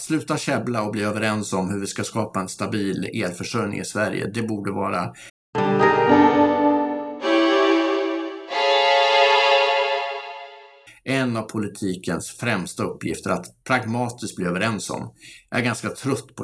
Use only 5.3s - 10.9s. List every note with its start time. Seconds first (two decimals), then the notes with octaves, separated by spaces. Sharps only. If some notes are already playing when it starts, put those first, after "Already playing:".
5.55 D3 G3
5.79 D#4 G4 G#4 A#4
6.07 B3 D4 A4
7.23 E4 G4 G#4 C#5 D5
8.51 G#4 A4 C#5 F5 B5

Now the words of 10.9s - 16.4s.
en av politikens främsta uppgifter att pragmatiskt bli överens om. Jag är ganska trött på